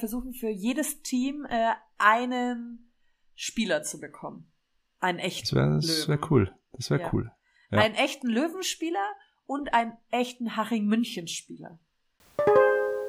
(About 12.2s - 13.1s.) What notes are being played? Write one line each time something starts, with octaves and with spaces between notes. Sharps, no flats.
D5
G#4
C5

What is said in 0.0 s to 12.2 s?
versuchen für jedes Team äh, einen Spieler zu bekommen. Einen echten Das wäre wär cool. Das wäre Ja. cool. Ja. einen echten Löwenspieler und einen echten Haching-München-Spieler.